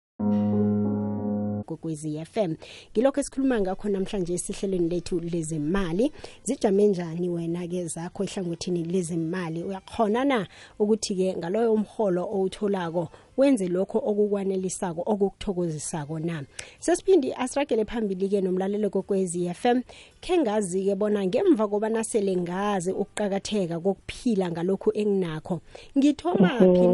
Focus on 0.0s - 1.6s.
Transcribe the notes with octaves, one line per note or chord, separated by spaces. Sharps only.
G#2
G#3
C#4
G#2